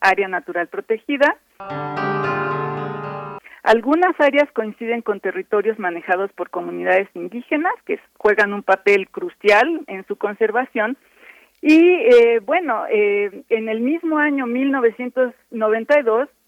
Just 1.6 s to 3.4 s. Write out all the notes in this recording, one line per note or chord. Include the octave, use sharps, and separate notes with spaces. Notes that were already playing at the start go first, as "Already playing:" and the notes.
Already playing: G3
D3
G#3 G4
A#2 F4
D3
G#3
G3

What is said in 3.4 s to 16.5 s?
Algunas áreas coinciden con territorios manejados por comunidades indígenas que juegan un papel crucial en su conservación. Y eh, bueno, eh, en el mismo año 1992,